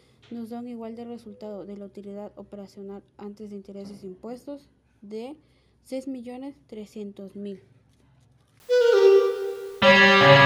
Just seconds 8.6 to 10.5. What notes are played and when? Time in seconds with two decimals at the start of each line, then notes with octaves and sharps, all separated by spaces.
8.69 B4
8.81 A#4
8.93 G4
9.82 G3 C#5
10.21 C#3